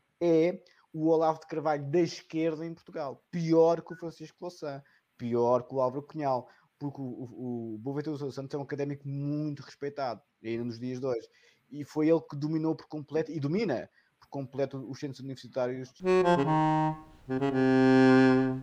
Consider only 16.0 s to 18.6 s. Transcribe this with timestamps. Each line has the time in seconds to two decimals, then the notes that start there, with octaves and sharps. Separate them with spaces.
16.03 F#3
16.24 F3
16.37 C#3
16.45 D#3
17.29 C3
17.39 C#3
17.51 C3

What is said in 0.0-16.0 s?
é o Olavo de Carvalho da esquerda em Portugal. Pior que o Francisco Louçã, pior que o Álvaro Cunhal, porque o, o, o Boaventura Sousa Santos é um académico muito respeitado, ainda nos dias de hoje e foi ele que dominou por completo e domina por completo os centros universitários de